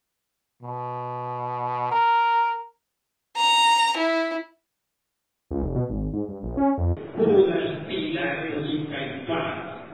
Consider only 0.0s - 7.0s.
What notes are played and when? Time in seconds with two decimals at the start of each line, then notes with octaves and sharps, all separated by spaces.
0.63 B2
1.92 A#4
3.37 A#5
3.97 E4
5.51 C#2
5.62 F1
5.76 B2
5.90 G#1
6.13 G#2
6.28 G2
6.43 A#1
6.57 C#4
6.78 F2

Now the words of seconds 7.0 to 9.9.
Judas, Pilatos y Caifás.